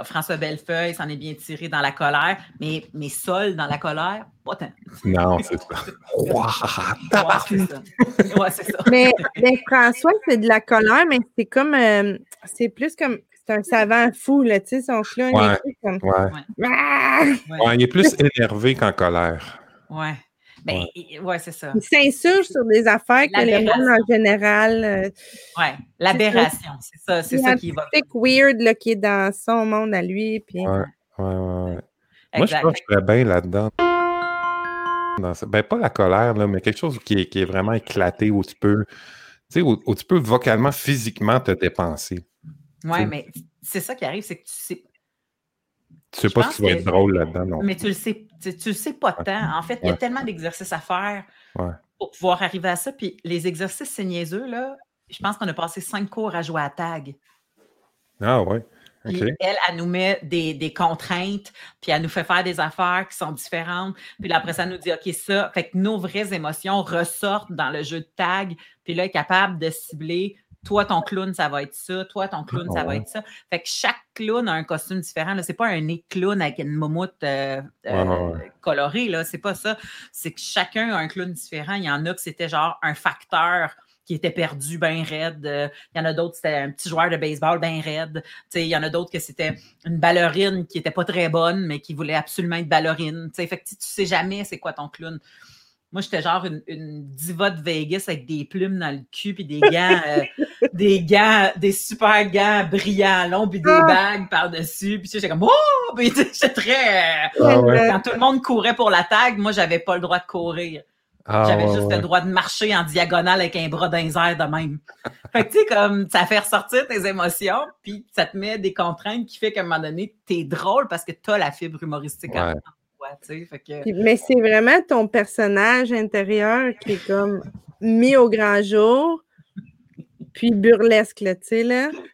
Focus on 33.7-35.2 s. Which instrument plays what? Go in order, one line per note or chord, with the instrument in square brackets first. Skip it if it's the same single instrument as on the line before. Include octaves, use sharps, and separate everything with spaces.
[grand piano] F4 [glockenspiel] C6
[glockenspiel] F6
F6
C6
G#6
C6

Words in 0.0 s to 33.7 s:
François Bellefeuille s'en est bien tiré dans la colère, mais, mais seul dans la colère, pas tant. Non, c'est ça. ouais, c'est ça. Mais, François, c'est de la colère, mais c'est comme. Euh, c'est plus comme. C'est un savant fou, là, tu sais, son clown. Ouais, il est comme. Ouais. ouais. il est plus énervé qu'en colère. Ouais. Ben, ouais, c'est ça. Il s'insurge sur des affaires que le monde en général. Euh, oui, l'aberration, c'est ça, c'est ça qui va. C'est weird là, qui est dans son monde à lui. Puis... Ouais, ouais, ouais. Moi, je pense que je serais bien là-dedans.